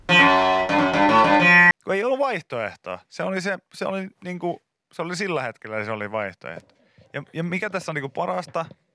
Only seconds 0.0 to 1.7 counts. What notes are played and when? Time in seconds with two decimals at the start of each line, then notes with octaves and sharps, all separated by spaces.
0.09 F3
0.19 F#2
0.69 G2
0.78 F#2
0.93 G2
1.09 A2
1.24 G2
1.39 F3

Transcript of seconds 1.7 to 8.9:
Kun ei ollut vaihtoehtoa. Se oli, se, se oli, niin kuin, se oli sillä hetkellä se oli vaihtoehto. Ja, ja mikä tässä on niin kuin parasta?